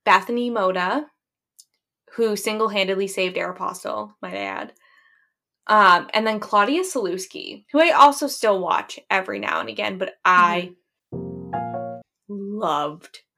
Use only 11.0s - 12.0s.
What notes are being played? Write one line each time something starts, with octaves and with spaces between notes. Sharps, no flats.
F2 C3 G3 A#3
A#2 F3 A#3 F5 G#5
C#5 F5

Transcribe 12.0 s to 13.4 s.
loved